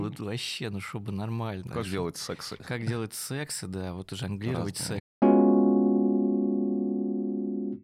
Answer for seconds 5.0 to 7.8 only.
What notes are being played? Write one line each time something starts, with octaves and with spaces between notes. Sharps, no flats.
G#3 B3 C#4 F4 F#4